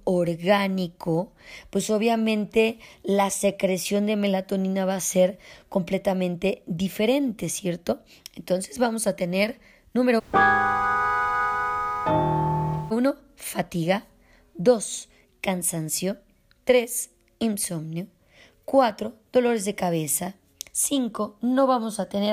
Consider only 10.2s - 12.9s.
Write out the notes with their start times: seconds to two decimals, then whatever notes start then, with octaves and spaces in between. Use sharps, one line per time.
10.34 G#2 G4 G#4 B4 F#5 G5 D6 G#6
12.06 D#1 D#3 D#5 A5